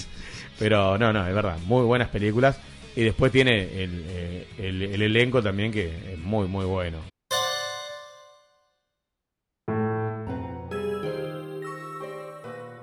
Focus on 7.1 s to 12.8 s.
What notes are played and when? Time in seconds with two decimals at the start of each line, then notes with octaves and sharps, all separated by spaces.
7.31 C5 D5 F#5
9.68 A2
10.27 F2 B2 C4 B4 F#5 A#5
10.71 C3 G3 G#4 E6 G#6
11.03 D#3 F4 G4 C5
11.62 C#6 E6 A#6
12.00 G4 C5 D5
12.44 A#2 B4 F#5